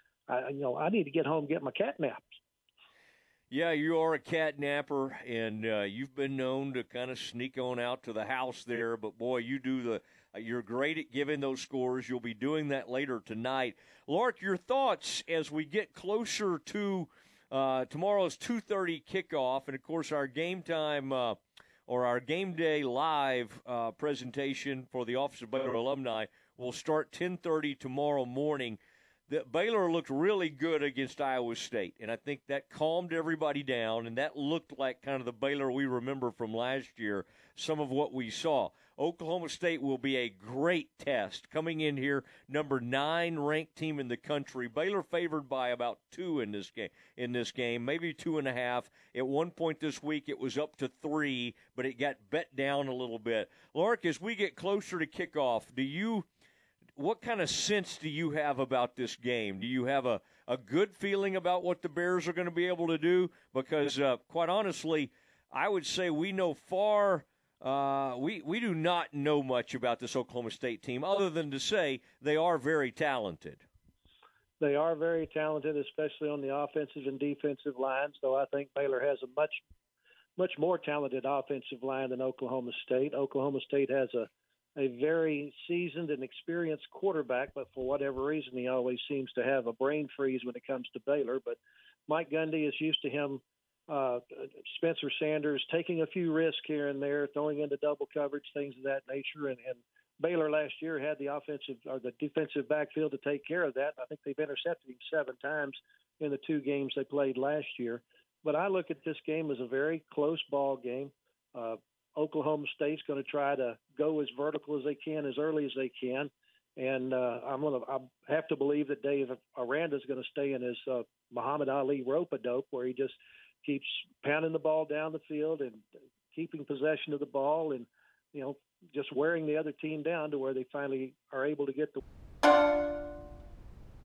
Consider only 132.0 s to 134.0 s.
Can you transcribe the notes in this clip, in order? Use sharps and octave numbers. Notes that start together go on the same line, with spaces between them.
D4 F4 F#5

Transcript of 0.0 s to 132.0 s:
I, you know, I need to get home and get my cat naps. Yeah, you are a cat napper, and uh, you've been known to kind of sneak on out to the house there. But boy, you do the. You're great at giving those scores. You'll be doing that later tonight. Lark, your thoughts as we get closer to uh, tomorrow's 2:30 kickoff, and of course our game time uh, or our game day live uh, presentation for the Office of Baylor alumni will start 10:30 tomorrow morning. The, Baylor looked really good against Iowa State, and I think that calmed everybody down, and that looked like kind of the Baylor we remember from last year. Some of what we saw. Oklahoma State will be a great test. Coming in here, number nine ranked team in the country. Baylor favored by about two in this game. In this game, maybe two and a half. At one point this week, it was up to three, but it got bet down a little bit. Lark, as we get closer to kickoff, do you? What kind of sense do you have about this game? Do you have a, a good feeling about what the Bears are going to be able to do? Because, uh, quite honestly, I would say we know far uh, we we do not know much about this Oklahoma State team, other than to say they are very talented. They are very talented, especially on the offensive and defensive lines. Though I think Baylor has a much much more talented offensive line than Oklahoma State. Oklahoma State has a a very seasoned and experienced quarterback, but for whatever reason, he always seems to have a brain freeze when it comes to Baylor. But Mike Gundy is used to him uh, Spencer Sanders taking a few risks here and there, throwing into double coverage, things of that nature. And, and Baylor last year had the offensive or the defensive backfield to take care of that. I think they've intercepted him seven times in the two games they played last year. But I look at this game as a very close ball game. Uh, Oklahoma State's going to try to go as vertical as they can, as early as they can. And uh, I'm going to I have to believe that Dave Aranda is going to stay in his uh, Muhammad Ali rope a dope, where he just keeps pounding the ball down the field and keeping possession of the ball, and you know just wearing the other team down to where they finally are able to get the